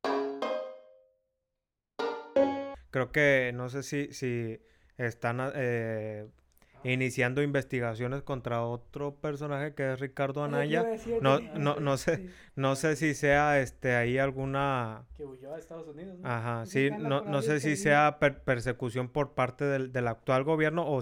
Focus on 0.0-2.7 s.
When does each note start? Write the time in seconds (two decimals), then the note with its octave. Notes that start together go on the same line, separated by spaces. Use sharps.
0.04 C#3 E4
0.42 C5 D#5
1.99 D4 A#4
2.36 C#4